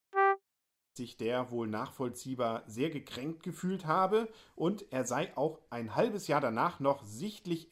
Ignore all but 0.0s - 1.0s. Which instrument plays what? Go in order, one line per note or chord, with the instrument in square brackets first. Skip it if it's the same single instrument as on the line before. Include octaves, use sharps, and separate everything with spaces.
[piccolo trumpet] G4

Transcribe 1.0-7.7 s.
sich der wohl nachvollziehbar sehr gekränkt gefühlt habe und er sei auch ein halbes Jahr danach noch sichtlich